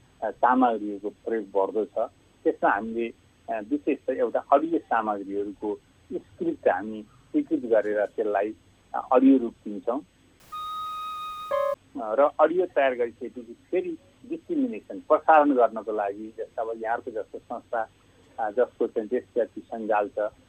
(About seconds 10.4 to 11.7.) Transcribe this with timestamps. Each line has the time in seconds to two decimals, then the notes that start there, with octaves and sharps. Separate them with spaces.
10.52 D#6
11.51 C#5 D5 C6